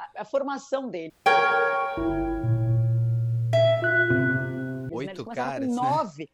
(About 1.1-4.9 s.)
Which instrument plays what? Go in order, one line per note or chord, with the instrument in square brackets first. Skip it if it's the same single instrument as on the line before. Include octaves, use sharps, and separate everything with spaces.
[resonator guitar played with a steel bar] A#4 C#5 G5
[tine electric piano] G1 E4
A#2
[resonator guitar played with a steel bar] E5
[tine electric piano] F4 F#6
[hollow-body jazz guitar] C3